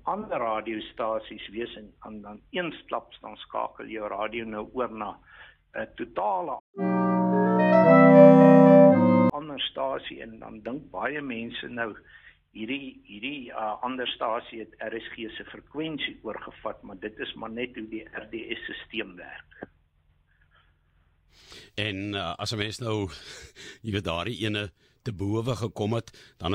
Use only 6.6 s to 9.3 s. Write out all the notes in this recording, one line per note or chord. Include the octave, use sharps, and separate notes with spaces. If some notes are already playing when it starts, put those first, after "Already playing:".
B2 F#3 A#3 D#4 G4
G#4
A4
D#5
E5
E3 G3 C4 E5
D5
D#5
D5
A2 F#3 B3 D#4 C5